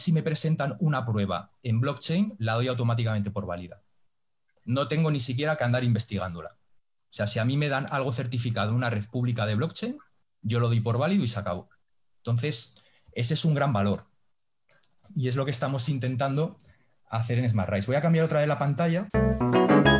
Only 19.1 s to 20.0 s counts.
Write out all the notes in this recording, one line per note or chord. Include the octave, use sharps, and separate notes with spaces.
C2 A3
B2
F#3 B3 E4 F#4
D3 G3 G#3 B3 C#4 D#4
C#2 E4 G#4 G#6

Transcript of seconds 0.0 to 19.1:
si me presentan una prueba en blockchain, la doy automáticamente por válida. No tengo ni siquiera que andar investigándola. O sea, si a mí me dan algo certificado en una red pública de blockchain, yo lo doy por válido y se acabó. Entonces, ese es un gran valor. Y es lo que estamos intentando hacer en Smart Voy a cambiar otra vez la pantalla